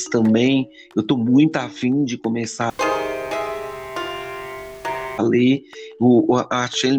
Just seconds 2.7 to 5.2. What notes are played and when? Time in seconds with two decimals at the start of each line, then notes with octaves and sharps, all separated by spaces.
2.79 C3 D#3 G#4 C5
3.31 G#3 E5
3.96 F4
4.85 C3 F#3